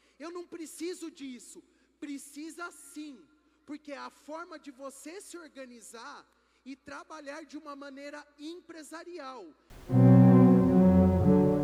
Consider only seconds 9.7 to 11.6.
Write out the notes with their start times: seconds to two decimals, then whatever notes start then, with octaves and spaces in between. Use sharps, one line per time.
9.89 B2 F#3 C4
10.65 F2 F#3
11.22 D3 F#3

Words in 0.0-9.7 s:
Eu não preciso disso. Precisa sim, porque é a forma de você se organizar e trabalhar de uma maneira empresarial.